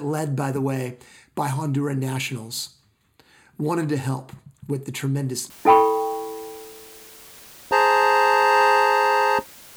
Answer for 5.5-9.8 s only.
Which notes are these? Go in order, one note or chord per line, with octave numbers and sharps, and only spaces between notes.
E4 A4 G5 B5 C#6
G#4 C5 A5 A#5